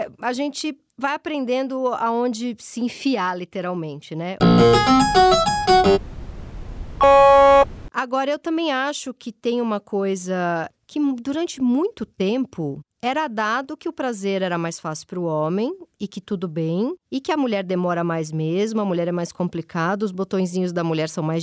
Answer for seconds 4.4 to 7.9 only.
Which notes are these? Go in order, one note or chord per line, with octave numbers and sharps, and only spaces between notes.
A#1
A#2
G#4
C4
G#5
F#4
E5
G#5
F#4
G2
C#5 G#5 C#6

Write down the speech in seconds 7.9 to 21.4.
Agora, eu também acho que tem uma coisa que durante muito tempo era dado que o prazer era mais fácil para o homem e que tudo bem, e que a mulher demora mais mesmo, a mulher é mais complicada, os botõezinhos da mulher são mais